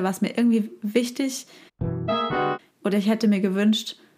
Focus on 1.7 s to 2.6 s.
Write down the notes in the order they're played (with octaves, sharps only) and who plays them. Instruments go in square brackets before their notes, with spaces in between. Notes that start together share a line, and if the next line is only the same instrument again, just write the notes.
[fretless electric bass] F#2 B2 E3
[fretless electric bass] A3 A#3 [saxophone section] G#4 E5
[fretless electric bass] D3 B3 [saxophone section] G3 G#3 F#4